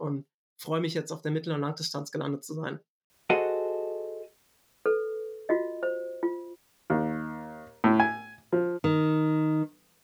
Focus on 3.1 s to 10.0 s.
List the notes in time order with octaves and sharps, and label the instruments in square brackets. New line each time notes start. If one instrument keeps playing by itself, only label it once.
[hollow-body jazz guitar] F#4 G#4 A4 C5 D#5 F#5
[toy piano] A4 B4
F4 F#4 D#5
C5
F4
[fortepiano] D#2
A2
G#5
F3
[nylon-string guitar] D#3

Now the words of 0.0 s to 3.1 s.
und freue mich jetzt auf der Mittel- und Langdistanz gelandet zu sein